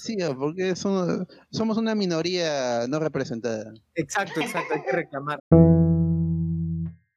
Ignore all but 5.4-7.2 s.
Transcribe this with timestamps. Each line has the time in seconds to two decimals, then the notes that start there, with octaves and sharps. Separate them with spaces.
5.52 F2 E3